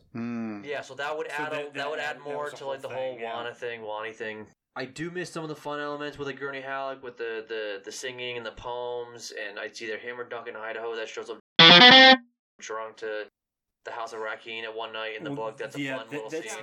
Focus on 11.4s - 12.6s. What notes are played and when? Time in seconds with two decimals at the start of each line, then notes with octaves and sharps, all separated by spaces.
11.60 E3
11.70 F3
11.81 B3
11.91 C4